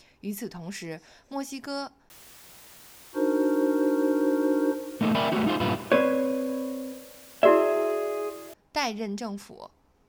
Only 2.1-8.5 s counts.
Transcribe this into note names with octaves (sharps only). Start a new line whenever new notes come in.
D4 D#4 F#4 A#4 C5
A3 A#3 D#4 F#4 G#4
A#4 D5 E5 G5 G#5 B5
G#3 A3 B3 C4 F#4 G4
D#4 F4 G#4 C5
G2 A#2 E4 F4 G4 B4
C4 B4 C#5 D5
E4 F#4 G#4 D5 E5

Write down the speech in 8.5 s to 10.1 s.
代任政府。